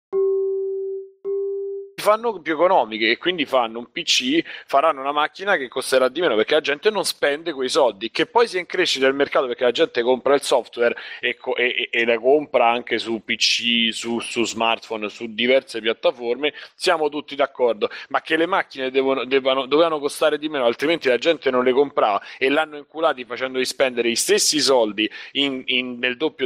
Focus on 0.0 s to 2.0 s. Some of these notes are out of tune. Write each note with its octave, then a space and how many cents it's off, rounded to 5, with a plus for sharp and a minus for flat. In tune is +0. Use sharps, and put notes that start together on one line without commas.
G4 -20
G4 +15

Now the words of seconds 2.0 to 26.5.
fanno più economiche e quindi fanno un PC, faranno una macchina che costerà di meno perché la gente non spende quei soldi, che poi sia in crescita il mercato perché la gente compra il software e, co- e- e- la compra anche su PC, su, su smartphone, su diverse piattaforme, siamo tutti d'accordo, ma che le macchine devono, devono- dovevano costare di meno, altrimenti la gente non le comprava e l'hanno inculati facendogli spendere gli stessi soldi in- in- nel doppio